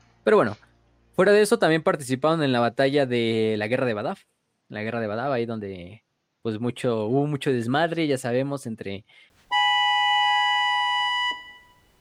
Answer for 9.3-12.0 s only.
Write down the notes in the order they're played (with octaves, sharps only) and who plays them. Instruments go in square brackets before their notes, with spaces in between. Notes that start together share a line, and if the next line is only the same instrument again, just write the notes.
[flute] G#5 [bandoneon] B5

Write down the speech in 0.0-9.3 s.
Pero bueno, fuera de eso también participaron en la batalla de la guerra de Badaf. La guerra de Badaf, ahí donde pues mucho hubo mucho desmadre, ya sabemos, entre